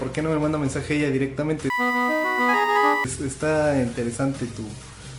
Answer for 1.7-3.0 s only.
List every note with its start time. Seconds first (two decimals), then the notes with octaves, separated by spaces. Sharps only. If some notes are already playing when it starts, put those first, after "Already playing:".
Already playing: B5
1.79 B3
1.93 B3
2.08 D#4
2.24 F#4
2.38 B3
2.48 G#5
2.53 G#4 A#5
2.68 G#4
2.75 B5
2.83 D4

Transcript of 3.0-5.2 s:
Está interesante tu,